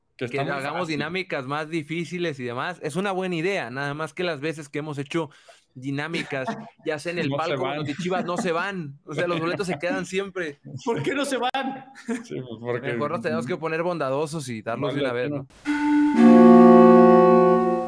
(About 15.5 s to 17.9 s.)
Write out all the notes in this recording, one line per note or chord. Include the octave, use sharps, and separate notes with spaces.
D4
F3 A#3 F#4